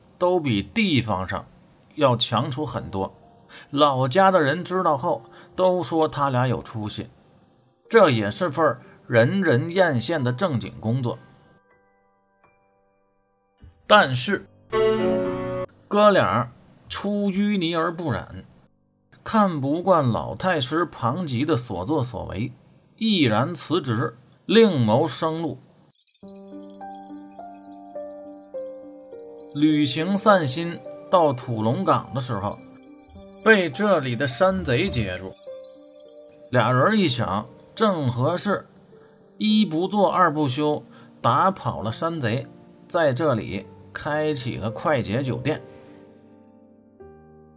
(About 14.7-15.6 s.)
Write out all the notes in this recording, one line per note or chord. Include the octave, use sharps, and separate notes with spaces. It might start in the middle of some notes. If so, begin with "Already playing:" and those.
B2 A3
F#3 C#4 F#4
B2